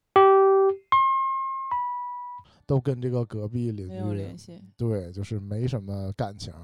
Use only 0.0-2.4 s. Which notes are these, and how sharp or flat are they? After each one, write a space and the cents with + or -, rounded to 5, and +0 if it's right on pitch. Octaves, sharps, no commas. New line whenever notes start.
G4 -15
C6 +40
B5 -15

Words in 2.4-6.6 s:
都跟这个隔壁邻没有居联系。对，就是没什么感情。